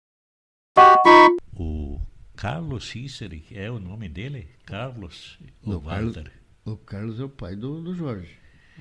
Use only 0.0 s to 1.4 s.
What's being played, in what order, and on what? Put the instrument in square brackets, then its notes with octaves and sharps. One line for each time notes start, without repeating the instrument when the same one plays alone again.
[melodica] F#4 G4 [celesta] D#5 F#5 C#6
[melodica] D#4 B5 C#6 [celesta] F4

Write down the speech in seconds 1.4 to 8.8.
o Carlos Cícero, é o nome dele? Carlos Não, Walter? Carlos, o Carlos é o pai do, do Jorge.